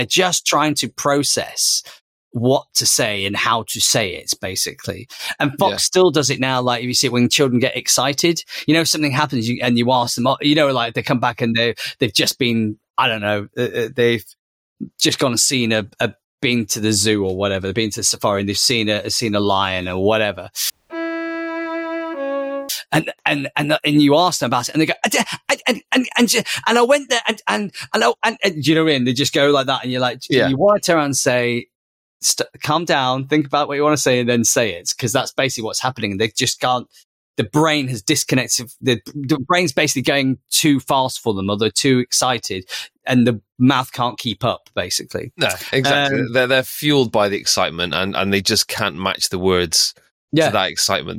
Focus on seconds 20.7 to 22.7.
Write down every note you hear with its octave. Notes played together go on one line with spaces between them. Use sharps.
E4
C#4